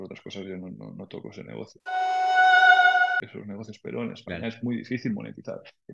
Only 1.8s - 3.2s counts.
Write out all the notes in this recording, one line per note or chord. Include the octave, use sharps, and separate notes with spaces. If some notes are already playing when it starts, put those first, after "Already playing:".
F#5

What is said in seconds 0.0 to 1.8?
otras cosas yo no, no- no toco ese negocio,